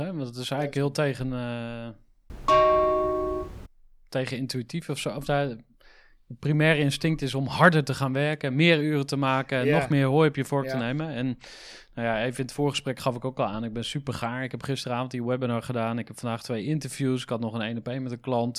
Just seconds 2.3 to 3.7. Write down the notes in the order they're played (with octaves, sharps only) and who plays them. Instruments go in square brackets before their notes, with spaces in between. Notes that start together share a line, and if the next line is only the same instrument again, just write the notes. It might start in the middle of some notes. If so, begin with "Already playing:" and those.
[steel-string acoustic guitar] D#4 F#4 G4 [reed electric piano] C#6